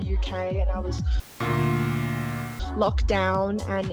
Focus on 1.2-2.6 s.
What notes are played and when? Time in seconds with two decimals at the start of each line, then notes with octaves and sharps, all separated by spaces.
1.40 D2 A#2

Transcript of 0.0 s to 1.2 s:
the UK and I was